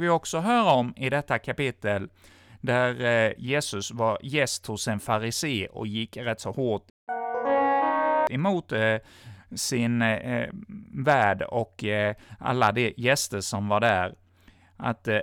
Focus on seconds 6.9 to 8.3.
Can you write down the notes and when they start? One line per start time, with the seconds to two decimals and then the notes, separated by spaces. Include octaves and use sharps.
7.09 A#3 F#5
7.34 B4
7.45 C#4 C#5
7.81 D#4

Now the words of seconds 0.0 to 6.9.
vi också höra om i detta kapitel, där eh, Jesus var gäst hos en farisé och gick rätt så hårt